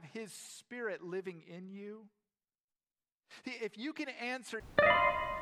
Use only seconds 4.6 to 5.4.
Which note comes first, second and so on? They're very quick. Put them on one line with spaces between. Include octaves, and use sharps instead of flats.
D5 D#5 F5 B5 C6